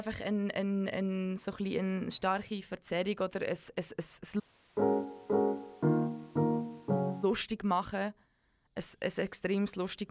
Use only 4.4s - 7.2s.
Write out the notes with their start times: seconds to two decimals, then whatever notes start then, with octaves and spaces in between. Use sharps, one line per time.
4.77 G#3 C#4 F#4 A#4
5.30 G#3 C#4 F#4 A#4
5.83 D#3 A#3 F4 A#4
6.35 D#3 A#3 F4 A#4
6.88 C#3 F#3 C#4